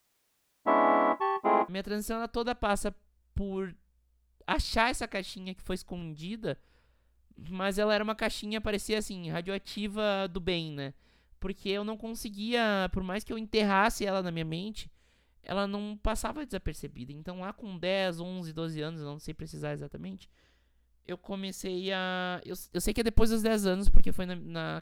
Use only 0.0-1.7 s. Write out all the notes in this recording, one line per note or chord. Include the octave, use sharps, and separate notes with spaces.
G#3 B3 C#4 D4 E4 E5
G4 A5 C#6
G#3 A3 C4 E4 F4 G#4